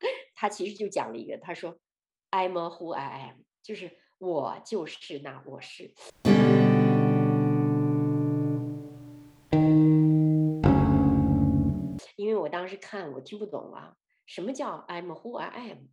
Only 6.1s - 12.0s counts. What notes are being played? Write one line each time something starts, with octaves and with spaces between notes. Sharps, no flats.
B2 D3 G3 C#4
D#3
F#1 D2 C#4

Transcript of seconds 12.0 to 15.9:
因为我当时看我听不懂啊，什么叫 I'm who I am？